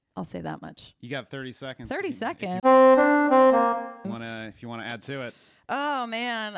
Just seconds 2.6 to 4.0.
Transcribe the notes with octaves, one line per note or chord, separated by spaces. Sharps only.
C4
D4
C4
A#3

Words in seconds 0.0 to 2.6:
I'll say that much. you got 30 seconds. 30 if you- If seconds.